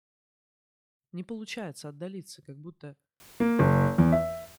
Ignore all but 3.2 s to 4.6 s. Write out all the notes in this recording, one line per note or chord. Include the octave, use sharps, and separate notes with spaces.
A#3
F#1
E2
E5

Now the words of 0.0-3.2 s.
Не получается отдалиться, как будто